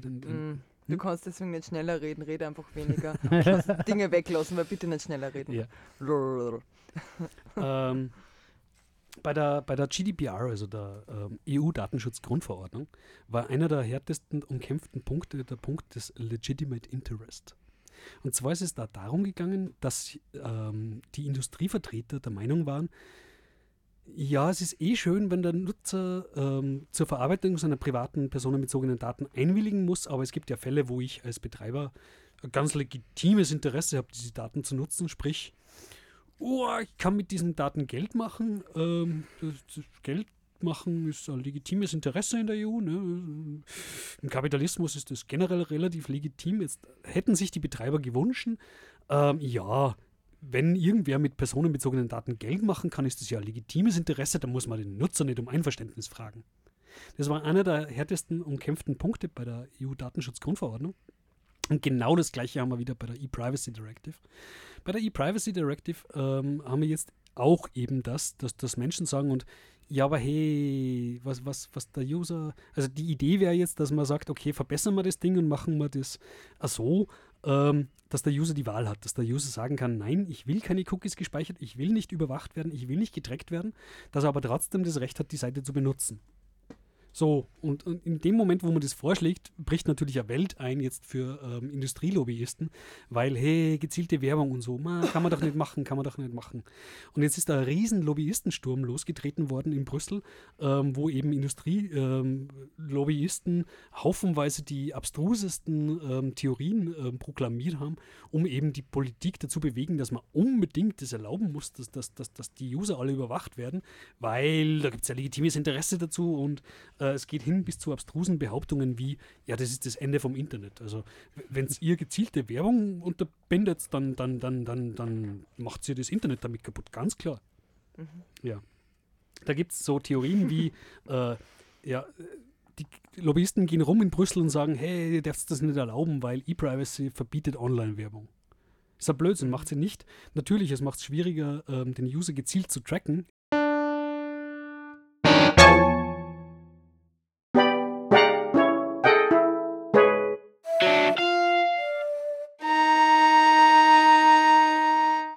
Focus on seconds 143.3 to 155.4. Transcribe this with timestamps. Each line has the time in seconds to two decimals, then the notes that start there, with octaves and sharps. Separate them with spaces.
143.52 D4
145.24 F2 D#3 C#4 D4
145.57 E2 F3 C#5 G#5 A5 C#6
147.55 B3 G4 D5 B5
148.11 G#3 G4 D5 F5 F#5 A#5
148.54 C#4 E4 C#5
149.04 G#4 A4 D#5 F#5 G5
149.31 E4
149.94 G#3 G#4 B4 C#5
150.65 E5
150.82 F#3 D4
151.18 F4 F5
151.77 D5
152.64 D#4 A#5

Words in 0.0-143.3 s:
In, in, Mm. Du kannst deswegen nicht schneller reden, rede einfach weniger. Lass Dinge weglassen, aber bitte nicht schneller reden. Ja. Ähm, bei, der, bei der GDPR, also der ähm, EU-Datenschutzgrundverordnung, war einer der härtesten umkämpften Punkte der Punkt des Legitimate Interest. Und zwar ist es da darum gegangen, dass ähm, die Industrievertreter der Meinung waren, ja, es ist eh schön, wenn der Nutzer ähm, zur Verarbeitung seiner privaten personenbezogenen Daten einwilligen muss, aber es gibt ja Fälle, wo ich als Betreiber ein ganz legitimes Interesse habe, diese Daten zu nutzen, sprich, oh, ich kann mit diesen Daten Geld machen. Ähm, Geld machen ist ein legitimes Interesse in der EU. Ne? Im Kapitalismus ist das generell relativ legitim. Jetzt hätten sich die Betreiber gewünscht, ähm, ja, wenn irgendwer mit personenbezogenen Daten Geld machen kann, ist das ja ein legitimes Interesse, da muss man den Nutzer nicht um Einverständnis fragen. Das war einer der härtesten umkämpften Punkte bei der EU-Datenschutzgrundverordnung. Und genau das gleiche haben wir wieder bei der E-Privacy Directive. Bei der E-Privacy Directive ähm, haben wir jetzt auch eben das, dass, dass Menschen sagen und ja, aber hey, was, was, was der User, also die Idee wäre jetzt, dass man sagt, okay, verbessern wir das Ding und machen wir das äh, so, ähm, dass der User die Wahl hat, dass der User sagen kann, nein, ich will keine Cookies gespeichert, ich will nicht überwacht werden, ich will nicht getrackt werden, dass er aber trotzdem das Recht hat, die Seite zu benutzen. So, und, und in dem Moment, wo man das vorschlägt, bricht natürlich eine Welt ein jetzt für ähm, Industrielobbyisten, weil, hey, gezielte Werbung und so, man, kann man doch nicht machen, kann man doch nicht machen. Und jetzt ist da ein riesen Lobbyistensturm losgetreten worden in Brüssel, ähm, wo eben Industrielobbyisten ähm, haufenweise die abstrusesten ähm, Theorien ähm, proklamiert haben, um eben die Politik dazu bewegen, dass man unbedingt das erlauben muss, dass, dass, dass, dass die User alle überwacht werden, weil da gibt es ja legitimes Interesse dazu und äh, es geht hin bis zu abstrusen Behauptungen wie, ja, das ist das Ende vom Internet. Also wenn es ihr gezielte Werbung unterbindet, dann, dann, dann, dann, dann macht sie das Internet damit kaputt, ganz klar. Mhm. Ja. Da gibt es so Theorien wie, äh, ja, die Lobbyisten gehen rum in Brüssel und sagen, hey, ihr dürft das nicht erlauben, weil E-Privacy verbietet Online-Werbung. Ist ein Blödsinn, macht sie nicht. Natürlich, es macht es schwieriger, ähm, den User gezielt zu tracken.